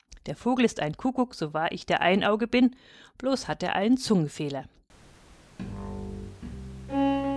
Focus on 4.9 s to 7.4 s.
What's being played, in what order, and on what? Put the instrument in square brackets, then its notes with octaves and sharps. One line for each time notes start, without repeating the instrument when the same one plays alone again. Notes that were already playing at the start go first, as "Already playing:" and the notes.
[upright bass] G1 D#2
C2 B3
[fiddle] C#4